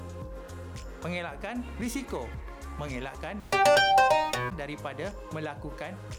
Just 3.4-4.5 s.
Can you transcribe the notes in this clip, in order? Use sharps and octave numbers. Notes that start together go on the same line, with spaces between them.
G4
D4
G5
C5
D#4
B2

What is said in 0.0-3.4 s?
Mengelakkan risiko. Mengelakkan